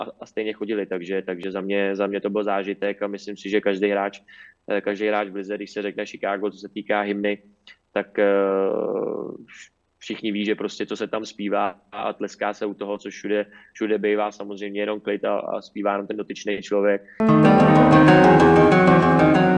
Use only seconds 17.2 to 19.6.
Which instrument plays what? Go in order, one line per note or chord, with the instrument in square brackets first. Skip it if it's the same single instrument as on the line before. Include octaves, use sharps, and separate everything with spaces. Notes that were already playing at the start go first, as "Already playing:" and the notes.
Already playing: [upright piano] A3
[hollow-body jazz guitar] D#3
[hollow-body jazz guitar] G3 [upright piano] B3
[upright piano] C4
[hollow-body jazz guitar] D#2
[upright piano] D#4
[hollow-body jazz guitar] D#2 [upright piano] B3
[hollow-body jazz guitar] D#3 [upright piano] C4
[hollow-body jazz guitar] F#3
E2
E2
D#3
F#3
[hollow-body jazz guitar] E2 [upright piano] C4
[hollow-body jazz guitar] E2
D#3
F#3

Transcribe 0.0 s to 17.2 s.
a stejně chodili, takže, takže za, mě, za mě to byl zážitek a myslím si, že každý hráč, eh, každý hráč v Lize, když se řekne Chicago, co se týká hymny, tak uh, všichni ví, že prostě co se tam zpívá a tleská se u toho, co všude, všude bývá samozřejmě jenom klid a, a zpívá jenom ten dotyčný člověk,